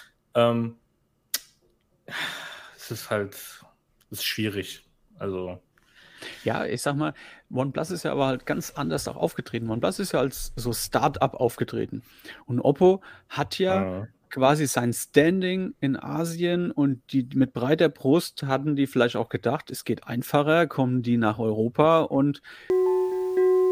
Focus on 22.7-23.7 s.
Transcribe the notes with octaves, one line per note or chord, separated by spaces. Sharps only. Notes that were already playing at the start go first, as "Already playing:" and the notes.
Already playing: F#4
A5
F#4
F#4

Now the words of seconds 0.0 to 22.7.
Ähm, es ist halt, es ist schwierig. Also. Ja, ich sag mal, OnePlus ist ja aber halt ganz anders auch aufgetreten. OnePlus ist ja als so Start-up aufgetreten. Und Oppo hat ja ah quasi sein Standing in Asien und die mit breiter Brust hatten die vielleicht auch gedacht, es geht einfacher, kommen die nach Europa und